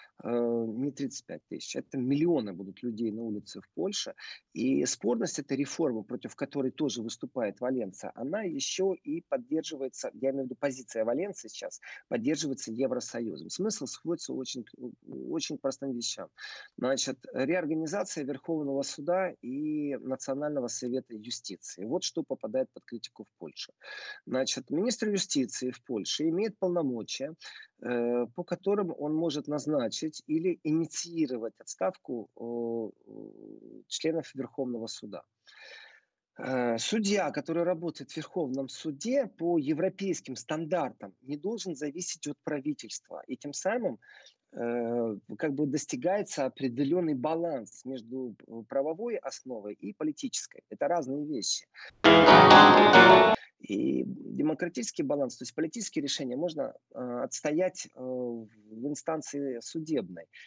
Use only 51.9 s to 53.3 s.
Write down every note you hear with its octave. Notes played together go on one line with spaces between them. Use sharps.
E2 G#2 E3 F5
A1 C#3 F#3 C#4 D#4 B4
G#3 C4 D4 D#4 F#4 G#4
A#2 G#3
A#2 F#3 A#3 C#4 F#5
A3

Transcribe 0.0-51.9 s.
э, не 35 тысяч, это миллионы будут людей на улице в Польше. И спорность этой реформы, против которой тоже выступает Валенца, она еще и поддерживается, я имею в виду позиция Валенции сейчас, поддерживается Евросоюзом. Смысл сводится очень, очень простым вещам. Значит, реорганизация Верховного суда и Национального совета юстиции. Вот что попадает под критику в Польше. Значит, министр юстиции в Польше имеет полномочия, по которым он может назначить или инициировать отставку э, членов Верховного суда. Э, судья, который работает в Верховном суде по европейским стандартам, не должен зависеть от правительства. И тем самым Э, как бы достигается определенный баланс между правовой основой и политической. Это разные вещи.